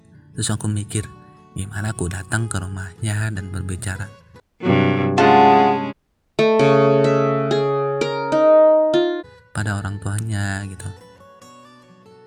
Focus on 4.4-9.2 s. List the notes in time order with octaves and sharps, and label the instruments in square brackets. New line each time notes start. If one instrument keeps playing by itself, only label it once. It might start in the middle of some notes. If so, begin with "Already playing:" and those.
[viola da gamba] G2 C3 F#3
[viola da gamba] G#3 C#4 [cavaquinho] F4 F#5 [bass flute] G#4 [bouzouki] A5
[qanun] A3
C#3
E5
G#4
A#4
D#4
F4